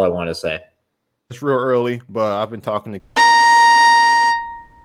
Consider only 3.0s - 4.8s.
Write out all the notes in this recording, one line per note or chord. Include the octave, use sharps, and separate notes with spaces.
A#5